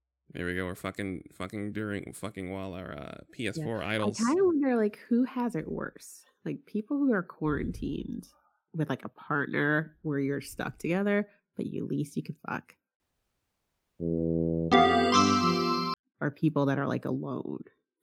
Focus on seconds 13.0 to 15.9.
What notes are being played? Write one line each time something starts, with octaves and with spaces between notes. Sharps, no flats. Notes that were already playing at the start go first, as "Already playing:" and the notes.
E2
F2 B3 G4 F5
G2 C6 D6 E6
F3